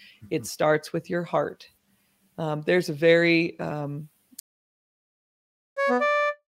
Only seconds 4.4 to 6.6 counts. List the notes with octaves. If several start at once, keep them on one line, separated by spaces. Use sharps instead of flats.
C#5
B3
D5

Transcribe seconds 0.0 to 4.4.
It mm-hmm. starts with your heart. Um, there's a very um,